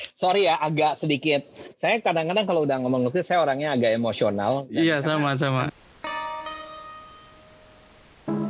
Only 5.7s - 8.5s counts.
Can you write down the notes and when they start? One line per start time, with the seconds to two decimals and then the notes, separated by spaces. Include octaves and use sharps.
6.04 D#4 D5
6.46 D#5
8.28 D3 G#3 E4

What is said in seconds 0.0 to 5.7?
sorry ya agak sedikit. Saya kadang-kadang kalau udah ngomong nuklir, saya orangnya agak emosional. Iya, sama sama.